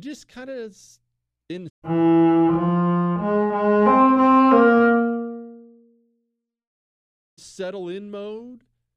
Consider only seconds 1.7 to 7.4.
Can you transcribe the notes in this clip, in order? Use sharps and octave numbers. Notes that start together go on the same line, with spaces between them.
E3
F3
G#3
G#3
C4
C4
A#3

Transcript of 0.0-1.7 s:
just kind of in